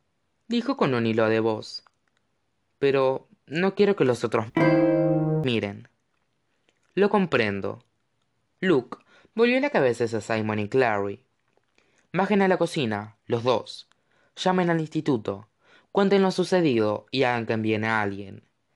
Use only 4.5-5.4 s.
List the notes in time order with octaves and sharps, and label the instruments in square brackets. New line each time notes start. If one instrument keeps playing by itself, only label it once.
[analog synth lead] D#3 [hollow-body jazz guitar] E4 C5